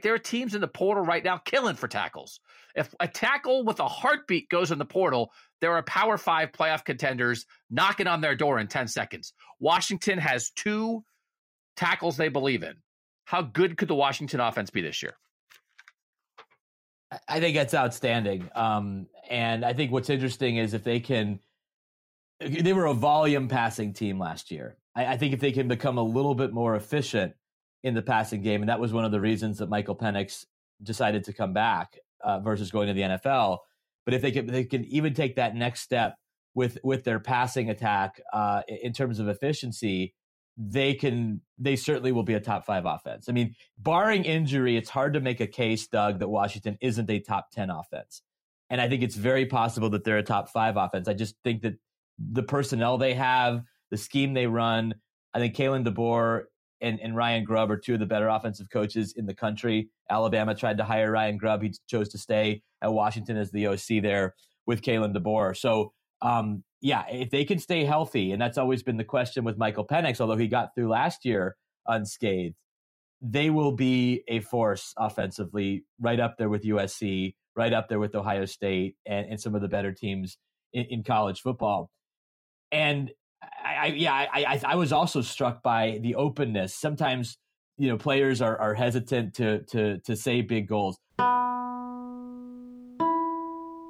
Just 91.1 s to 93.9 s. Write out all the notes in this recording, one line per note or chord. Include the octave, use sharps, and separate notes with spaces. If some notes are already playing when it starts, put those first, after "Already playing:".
B3
E4